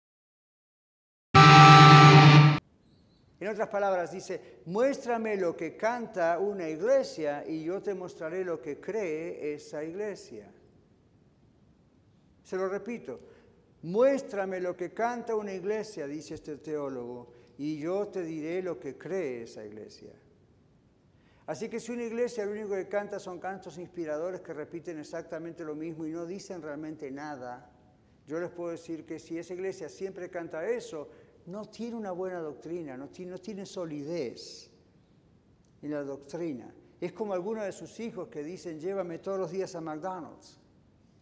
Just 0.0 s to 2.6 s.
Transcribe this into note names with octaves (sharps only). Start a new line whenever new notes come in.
D3 D#3 G4 E6